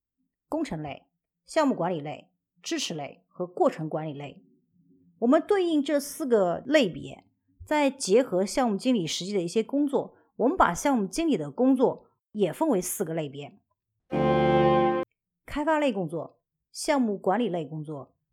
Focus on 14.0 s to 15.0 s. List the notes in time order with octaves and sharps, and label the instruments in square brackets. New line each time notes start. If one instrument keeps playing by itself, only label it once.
[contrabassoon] D2 [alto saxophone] F3 [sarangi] C4 [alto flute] G5